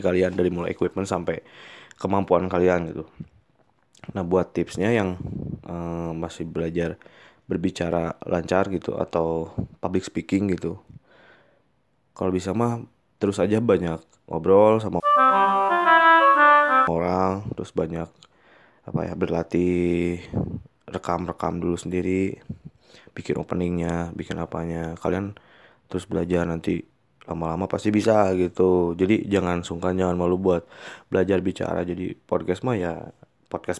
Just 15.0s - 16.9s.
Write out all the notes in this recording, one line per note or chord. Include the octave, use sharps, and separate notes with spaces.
D5
C4
G3
G3
F4
E4
E4
C#5
D4
C4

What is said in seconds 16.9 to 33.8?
orang, terus banyak apa ya berlatih rekam-rekam dulu sendiri, bikin openingnya, bikin apanya. Kalian terus belajar nanti lama-lama pasti bisa gitu. Jadi jangan sungkan, jangan malu buat belajar bicara. Jadi podcast mah ya podcast